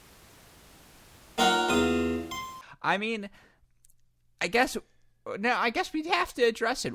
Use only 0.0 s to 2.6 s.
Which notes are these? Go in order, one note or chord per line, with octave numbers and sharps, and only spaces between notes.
A#3 D#4 F4 A#4 C#5 F#5
E2 F4 D#6
C6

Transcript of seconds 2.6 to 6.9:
I mean, I guess now I guess we'd have to address it.